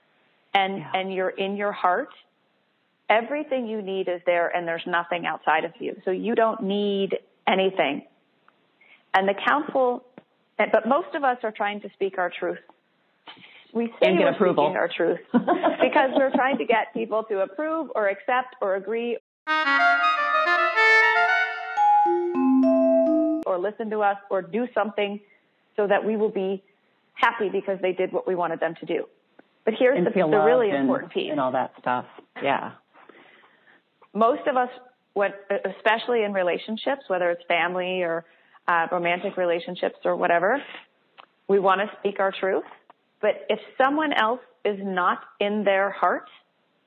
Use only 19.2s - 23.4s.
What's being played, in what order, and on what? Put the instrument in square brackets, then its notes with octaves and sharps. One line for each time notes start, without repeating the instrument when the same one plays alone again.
[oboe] D#4
C#4
F5
D#6
D5
D#5
F4
E5
A4
A#5
F5
F#5
[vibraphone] G#5
F4
C4
E5
D#4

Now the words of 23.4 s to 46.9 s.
or listen to us or do something so that we will be happy because they did what we wanted them to do. But here's and the, the really and, important piece. And all that stuff. Yeah. Most of us, what, especially in relationships, whether it's family or uh, romantic relationships or whatever, we want to speak our truth. But if someone else is not in their heart,